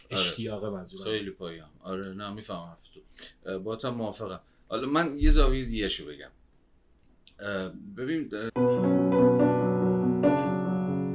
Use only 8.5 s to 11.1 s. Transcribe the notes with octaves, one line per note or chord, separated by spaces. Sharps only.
B2 B4
F#3
C#4
F#3
B4
B2
B2 D4
F#3
F#3
B2
C#3 D4
F#3
F#3
C#3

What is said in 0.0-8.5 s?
اشتیاق منظورم. خیلی پایام آره نه می‌فهمم حرف تو با تا موافقم. حالا من یه زاویه دیگه شو بگم. ببین